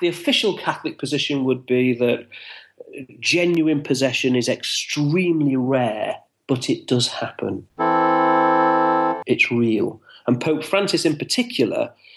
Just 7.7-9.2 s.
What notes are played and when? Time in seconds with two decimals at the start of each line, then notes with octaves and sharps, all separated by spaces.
7.79 E3 C4 E4 A4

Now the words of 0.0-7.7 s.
The official Catholic position would be that genuine possession is extremely rare, but it does happen.